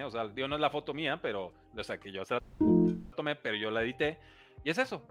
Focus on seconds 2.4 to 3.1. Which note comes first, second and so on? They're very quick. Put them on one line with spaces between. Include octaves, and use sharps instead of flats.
D#4 A3 F3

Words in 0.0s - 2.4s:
O sea, digo, no es la foto mía, pero, o sea, que yo se la